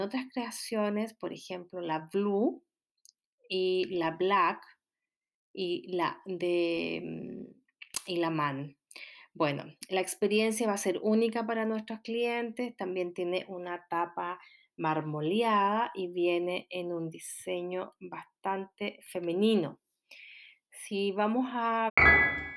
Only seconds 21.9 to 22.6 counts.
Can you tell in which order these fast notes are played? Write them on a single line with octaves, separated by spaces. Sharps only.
C#7 B6 G#6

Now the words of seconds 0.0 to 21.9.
otras creaciones, por ejemplo, la Blue y la Black y la de y la MAN. Bueno, la experiencia va a ser única para nuestros clientes, también tiene una tapa marmoleada y viene en un diseño bastante femenino. Si vamos a